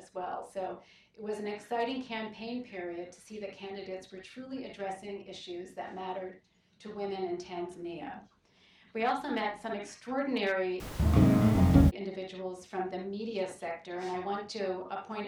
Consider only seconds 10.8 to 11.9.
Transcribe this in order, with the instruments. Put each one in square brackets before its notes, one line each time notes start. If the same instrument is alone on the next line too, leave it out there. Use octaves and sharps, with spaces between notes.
[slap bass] D#2 G#2
[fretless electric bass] G#2 [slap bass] C3 F#3 A#3
[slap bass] A2 A3
[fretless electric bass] F1 [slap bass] C3 F#3 G#3
[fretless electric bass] G1 D#2 C#4